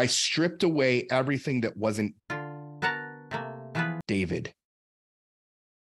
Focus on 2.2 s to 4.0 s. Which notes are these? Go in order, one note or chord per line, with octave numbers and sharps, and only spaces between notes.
D3 F4
B3 F#4 A#4 F#5 A5 A#5
C3 A3 A#3
E3 F3 B3 F4 G#4 B4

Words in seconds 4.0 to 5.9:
David."